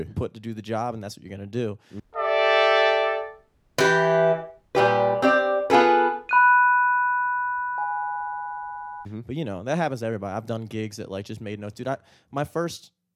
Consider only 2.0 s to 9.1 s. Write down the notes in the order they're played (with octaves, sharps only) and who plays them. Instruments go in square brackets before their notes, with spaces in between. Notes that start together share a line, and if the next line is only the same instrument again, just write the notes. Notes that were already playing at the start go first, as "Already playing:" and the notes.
[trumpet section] G4 A4 D5 E5
[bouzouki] E3 G4
[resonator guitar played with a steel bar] A#2 G3 G4 B4
C4 G4 D5
B3 F4 G#4 A4 B4
[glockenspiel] B5 F#6 D#7
G#5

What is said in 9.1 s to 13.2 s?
But you know that happens to everybody. I've done gigs that like just made notes, dude. I my first